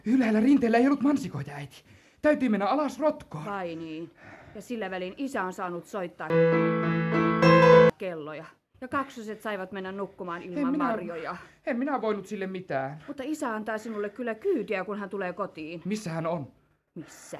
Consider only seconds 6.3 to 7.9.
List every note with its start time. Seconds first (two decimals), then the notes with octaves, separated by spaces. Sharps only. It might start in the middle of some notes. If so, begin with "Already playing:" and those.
Already playing: E3 B4
6.52 A3 E4
6.83 E3
7.12 A3 E4
7.42 E3 C5
7.62 B4
7.72 A3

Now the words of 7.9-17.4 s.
kelloja. Ja kaksoset saivat mennä nukkumaan ilman minä- marjoja. En minä voinut sille mitään. Mutta isä antaa sinulle kyllä kyytiä, kun hän tulee kotiin. Missä hän on? Missä